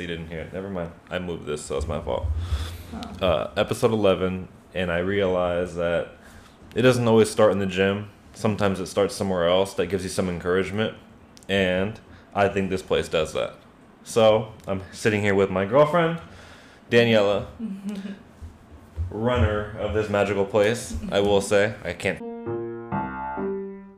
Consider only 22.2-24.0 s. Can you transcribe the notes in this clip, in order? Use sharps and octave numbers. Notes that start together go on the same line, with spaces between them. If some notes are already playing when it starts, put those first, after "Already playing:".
Already playing: A#3
A#2
C2
G3